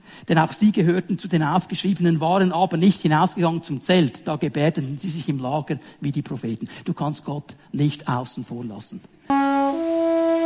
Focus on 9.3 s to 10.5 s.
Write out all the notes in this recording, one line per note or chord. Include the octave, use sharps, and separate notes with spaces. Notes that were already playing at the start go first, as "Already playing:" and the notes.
Already playing: C#4
E4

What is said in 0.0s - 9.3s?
denn auch sie gehörten zu den Aufgeschriebenen, waren aber nicht hinausgegangen zum Zelt. Da gebärdeten sie sich im Lager wie die Propheten. Du kannst Gott nicht außen vor lassen.